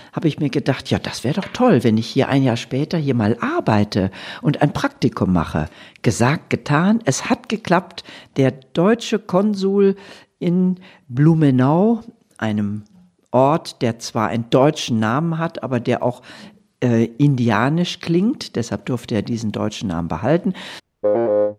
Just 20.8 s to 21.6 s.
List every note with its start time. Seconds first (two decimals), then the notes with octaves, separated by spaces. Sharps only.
21.04 G#2
21.15 A#2
21.26 G#2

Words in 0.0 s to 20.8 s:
habe ich mir gedacht, ja, das wäre doch toll, wenn ich hier ein Jahr später hier mal arbeite und ein Praktikum mache. Gesagt, getan, es hat geklappt. Der deutsche Konsul in Blumenau, einem Ort, der zwar einen deutschen Namen hat, aber der auch äh, indianisch klingt, deshalb durfte er diesen deutschen Namen behalten.